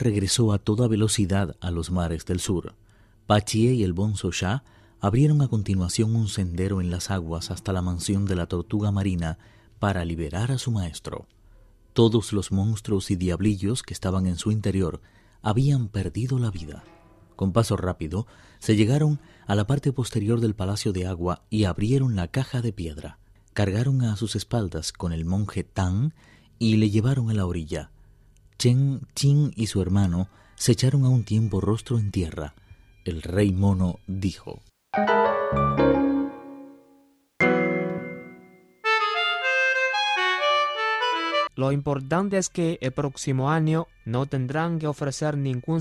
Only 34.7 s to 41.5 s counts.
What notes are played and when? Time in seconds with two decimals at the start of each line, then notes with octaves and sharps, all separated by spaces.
34.94 G#3 D#5 F#5 G5
35.07 G#4 A#4 E5 A5 B5 F#6
35.25 C#5 D5
35.52 C#2 D6
35.78 C#4 D#4 F4 A#4 C5 C#5
35.94 C#4
37.41 E3 F#3 B3 C7
38.85 A4
39.00 G#4
39.16 F5
39.43 C5
39.74 C5
39.94 G#5
40.17 F#4
40.40 D5
40.77 A4
41.01 B4
41.14 E4
41.32 D5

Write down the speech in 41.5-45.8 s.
Lo importante es que el próximo año no tendrán que ofrecer ningún